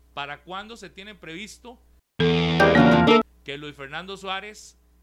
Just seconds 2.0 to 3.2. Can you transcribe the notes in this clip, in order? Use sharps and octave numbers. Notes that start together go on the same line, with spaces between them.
E2 A4
C2 E3 G#3 A#3 D5 G5 G6
A2 C#3 F#3 A#3 D4 F4 A#4
C3 F3
A#3 D4 A4 A#4 E5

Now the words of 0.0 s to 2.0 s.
¿Para cuándo se tiene previsto